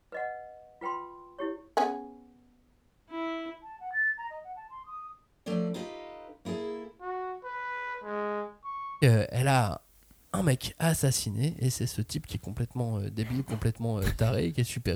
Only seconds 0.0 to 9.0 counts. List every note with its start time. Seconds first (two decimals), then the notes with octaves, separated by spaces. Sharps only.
0.12 B4 D#5 F#5
0.81 F4 B4 G5 B5 C6
1.39 E4 G4 C#5
1.77 B3 C#4 G#4
3.10 E4
3.63 A5
3.80 F#5
3.92 A6
4.18 A#5
4.30 D#5
4.44 F#5
4.56 A5
4.70 C6
4.86 D#6
5.46 F3 A3 C4 C#4 D5
5.74 D#4 F4 G4 A4 B4 D#5
6.45 A#3 E4 G#4 A4
7.01 F#4
7.44 B4
8.03 G#3
8.64 C#6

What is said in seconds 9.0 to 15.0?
euh, elle a un mec à assassiner, et c'est ce type qui est complètement euh, débile, complètement euh, taré, qui est super